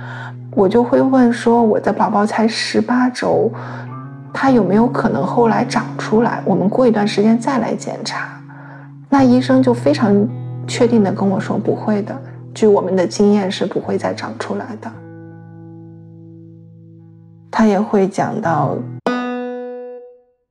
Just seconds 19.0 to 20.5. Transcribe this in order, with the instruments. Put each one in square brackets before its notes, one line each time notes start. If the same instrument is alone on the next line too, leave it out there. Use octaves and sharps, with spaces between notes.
[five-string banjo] B3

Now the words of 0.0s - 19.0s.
我就会问说，我的宝宝才十八周，他有没有可能后来长出来？我们过一段时间再来检查。那医生就非常确定的跟我说，不会的。据我们的经验是不会再长出来的。他也会讲到，